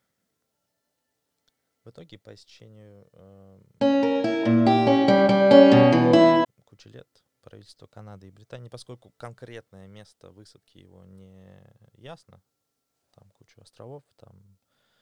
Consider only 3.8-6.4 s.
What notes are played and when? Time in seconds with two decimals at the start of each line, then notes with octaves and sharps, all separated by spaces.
3.81 C#4
4.03 A#4
4.24 E4
4.45 A#2
4.66 G4
4.87 C#4
5.08 G3
5.29 G3
5.51 C#4
5.72 B2
5.92 E3
6.13 E4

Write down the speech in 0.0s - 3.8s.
В итоге, по истечению э,